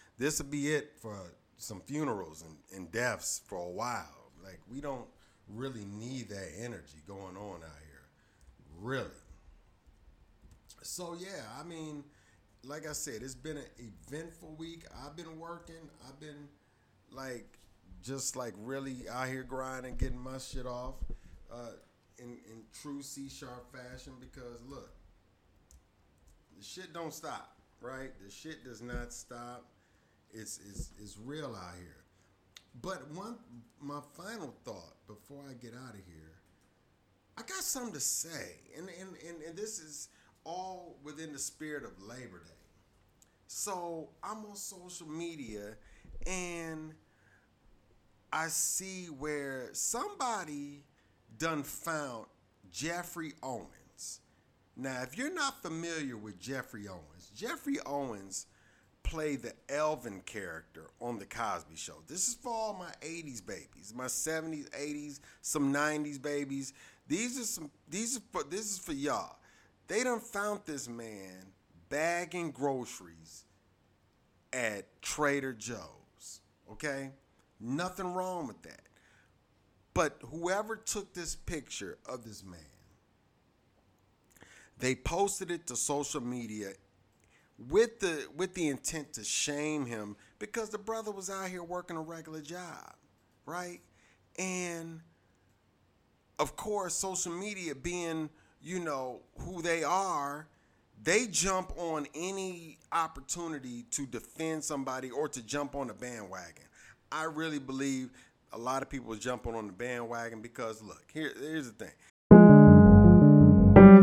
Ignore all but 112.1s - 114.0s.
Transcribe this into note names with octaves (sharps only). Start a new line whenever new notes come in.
F3 G#3
D3
F#2
G1
F3
D3
F#2
G1
F#3 G3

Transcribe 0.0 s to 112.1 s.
this will be it for some funerals and, and deaths for a while. Like we don't really need that energy going on out here, really. So yeah, I mean, like I said, it's been an eventful week. I've been working. I've been like just like really out here grinding, getting my shit off. Uh, in, in true C sharp fashion because look, the shit don't stop, right? The shit does not stop. It's it's it's real out here. But one my final thought before I get out of here, I got something to say. And and, and, and this is all within the spirit of Labor Day. So I'm on social media and I see where somebody done found Geoffrey Owens. Now, if you're not familiar with Geoffrey Owens, Geoffrey Owens played the Elvin character on the Cosby Show. This is for all my '80s babies, my '70s, '80s, some '90s babies. These are some. These are for. This is for y'all. They done found this man bagging groceries at Trader Joe's. Okay, nothing wrong with that. But whoever took this picture of this man, they posted it to social media with the with the intent to shame him because the brother was out here working a regular job, right? And of course, social media being, you know, who they are, they jump on any opportunity to defend somebody or to jump on a bandwagon. I really believe a lot of people was jumping on the bandwagon because look, here here's the thing.